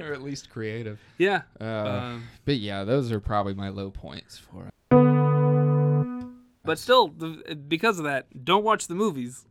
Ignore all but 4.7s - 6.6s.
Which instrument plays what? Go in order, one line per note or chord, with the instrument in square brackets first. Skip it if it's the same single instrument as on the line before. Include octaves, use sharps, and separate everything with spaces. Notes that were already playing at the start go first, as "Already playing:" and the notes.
[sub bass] D3 [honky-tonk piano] B3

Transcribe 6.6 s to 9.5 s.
but still, the, because of that, don't watch the movies.